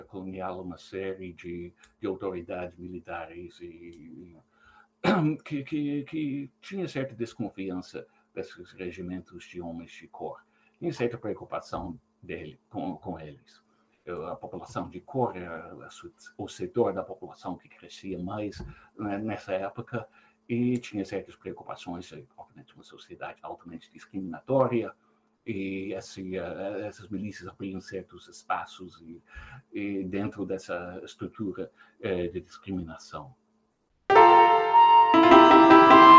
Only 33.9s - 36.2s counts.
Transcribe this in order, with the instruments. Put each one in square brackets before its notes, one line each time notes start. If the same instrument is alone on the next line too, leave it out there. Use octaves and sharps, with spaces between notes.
[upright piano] G4
[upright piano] F4 A4 [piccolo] A#5
[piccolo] A#5
[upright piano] E4
F4
[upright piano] E4 G4 [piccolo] A#5
[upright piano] E4 G4
E4 G4
[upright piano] E4 G4 [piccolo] C6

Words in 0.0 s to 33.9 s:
colonial uma série de, de autoridades militares e, e que, que, que tinha certa desconfiança desses regimentos de homens de cor tinha certa preocupação dele com, com eles. A população de cor era o setor da população que crescia mais né, nessa época e tinha certas preocupações, obviamente, uma sociedade altamente discriminatória, e esse, essas milícias abriam certos espaços e, e dentro dessa estrutura eh, de discriminação.